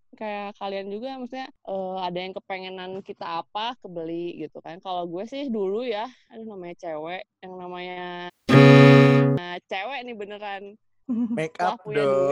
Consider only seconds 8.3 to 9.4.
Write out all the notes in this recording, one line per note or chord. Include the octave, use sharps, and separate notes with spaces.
C#3 B3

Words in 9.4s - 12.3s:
cewek nih beneran Make up dong.